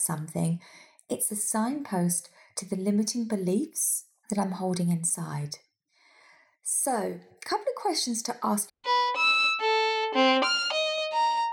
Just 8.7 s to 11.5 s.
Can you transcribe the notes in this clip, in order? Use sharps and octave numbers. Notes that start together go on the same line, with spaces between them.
B4
E6
A4
C4
F6
D#5
A#5